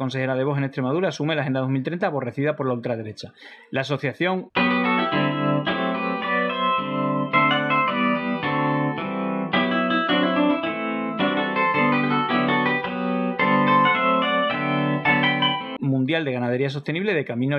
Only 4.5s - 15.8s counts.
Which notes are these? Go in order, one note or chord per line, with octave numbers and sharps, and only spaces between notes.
F#3 B3 G4 B4
G4 B4
F#4 A4
E4 G4
D3 G3 C4 E4
E4
F#3 A3 C4 E4 G4
G4 B4
F#3 B3 B4 D5
C5 E5
D3 G3 C4
D3 A3 C4 C5 E5
D5 F#5
C5 E5
E3 G3 B3 B4 D5
G4 B4
D3 A3 C4 F#4 A4
E3 G3 C4
F#3 B3 E4 G4
E4
E4
F#3 C4 D4 F#4
E4
D4
E4
E3 A3 C4 E4
E3 G3 C4 D4 F#4
F#4 A4
A4 C5
D3 G3 B3 A4 C5
G4 B4
G4
F#4 A4
D3 F#3 B3 E4 G4
F#4 A4
G4 B4
F#3 B3 G4 B4
D3 G3 B3 A4 C5
A4 C5
F#5
F#3 A3 C4 C5 E5
D5 F#5
D3 F#3 B3 E5 G5
D3 F#3 B3 F#5 A5
G5 B5
G5 B5
E3 A3 C4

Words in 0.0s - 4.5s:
consejera de Voz en Extremadura asume la Agenda 2030 aborrecida por la ultraderecha. La Asociación